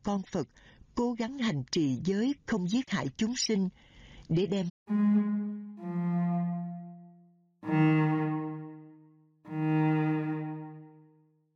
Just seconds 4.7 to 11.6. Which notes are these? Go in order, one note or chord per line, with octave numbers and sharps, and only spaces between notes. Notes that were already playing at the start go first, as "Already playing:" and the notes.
G#3
F3
D#3
D#3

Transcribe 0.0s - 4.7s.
con Phật cố gắng hành trì giới không giết hại chúng sinh để đem